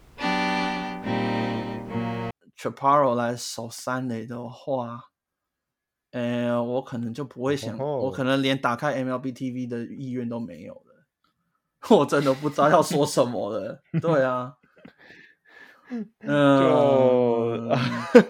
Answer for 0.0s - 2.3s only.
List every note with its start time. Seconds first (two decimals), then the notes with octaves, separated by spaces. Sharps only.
0.19 F#3 B3 D4 G4
1.03 A#2 G3 C4 D#4
1.87 A#2 F#3 A#3